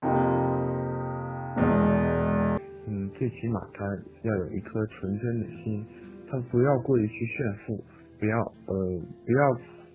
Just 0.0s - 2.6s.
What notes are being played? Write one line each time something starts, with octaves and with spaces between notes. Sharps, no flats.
F2 C3 F3 A#3 D#4
E1 E2 B2 G#3